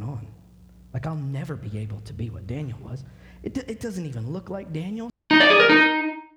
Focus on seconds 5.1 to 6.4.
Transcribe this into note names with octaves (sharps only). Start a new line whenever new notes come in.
D#4
D5
G#4
A#4
D#4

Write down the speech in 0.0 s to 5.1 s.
on. Like, I'll never be able to be what Daniel was. It, it doesn't even look like Daniel